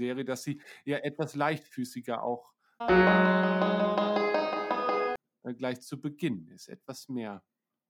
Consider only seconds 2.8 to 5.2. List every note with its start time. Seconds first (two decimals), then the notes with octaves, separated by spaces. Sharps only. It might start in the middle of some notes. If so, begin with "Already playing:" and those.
Already playing: A#3
2.88 F#3 G#4
3.07 G#3
3.25 G#3
3.43 G#3
3.62 G#3
3.80 G#3
3.98 G#3
4.16 G#4
4.34 D#4
4.53 G#4
4.71 B3
4.89 G#4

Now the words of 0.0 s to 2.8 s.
Serie, dass sie ja etwas leichtfüßiger auch